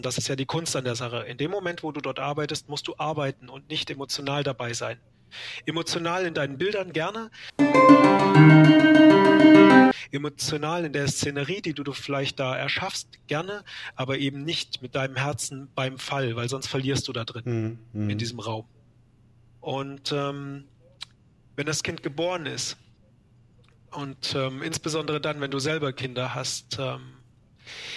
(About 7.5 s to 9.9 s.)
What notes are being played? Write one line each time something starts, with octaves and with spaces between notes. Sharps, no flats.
D4
C5
D4
G3
G3
D#3
D#4
D#4
D#4
D#4
G3
D#4
D#4
G3
C4